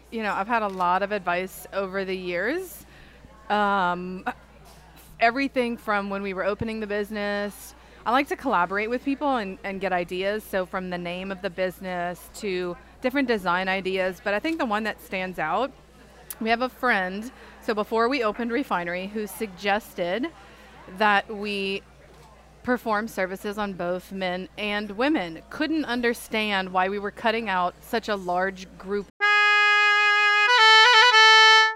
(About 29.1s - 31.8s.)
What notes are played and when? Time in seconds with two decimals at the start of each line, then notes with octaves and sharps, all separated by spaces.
29.22 G#4
30.48 B4
30.58 A4
30.85 B4
30.94 A4
31.02 B4
31.12 A4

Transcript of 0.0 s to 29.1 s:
you know, I've had a lot of advice over the years. Um, everything from when we were opening the business. I like to collaborate with people and, and get ideas. So from the name of the business to different design ideas. But I think the one that stands out, we have a friend. So before we opened Refinery, who suggested that we perform services on both men and women. Couldn't understand why we were cutting out such a large group